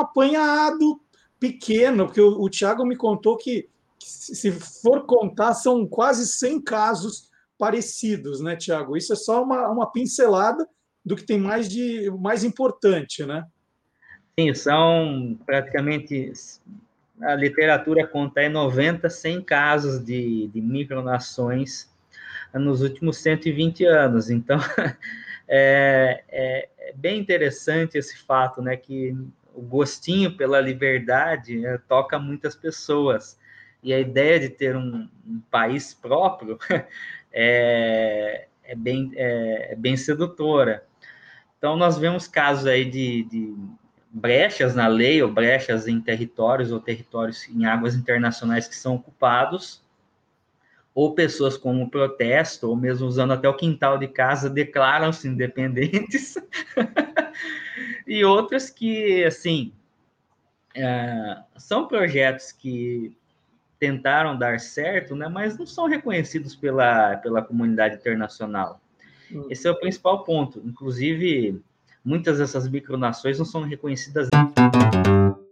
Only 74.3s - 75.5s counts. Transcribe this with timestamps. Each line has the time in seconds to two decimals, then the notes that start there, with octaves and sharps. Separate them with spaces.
74.33 D3
74.57 B2
74.74 B2
74.80 A2
74.93 F#2
75.05 G2